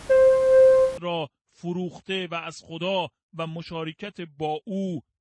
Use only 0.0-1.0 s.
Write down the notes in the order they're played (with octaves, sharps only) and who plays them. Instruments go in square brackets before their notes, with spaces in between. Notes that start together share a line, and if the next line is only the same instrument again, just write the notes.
[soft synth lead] C5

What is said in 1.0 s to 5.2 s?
را فروخته و از خدا و مشارکت با او